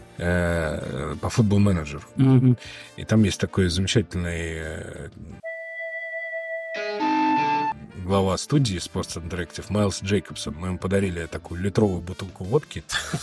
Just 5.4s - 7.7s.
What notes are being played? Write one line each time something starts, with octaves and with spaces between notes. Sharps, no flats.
E5
G#4 D#5
C4 D#4 A5
B1 D3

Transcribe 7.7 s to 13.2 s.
глава студии Sports Interactive Майлз Джейкобсон. Мы ему подарили такую литровую бутылку водки.